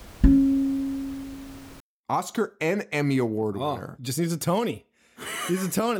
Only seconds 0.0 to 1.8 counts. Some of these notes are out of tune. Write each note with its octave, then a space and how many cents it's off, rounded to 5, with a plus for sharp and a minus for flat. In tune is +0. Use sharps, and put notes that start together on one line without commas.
C#4 -30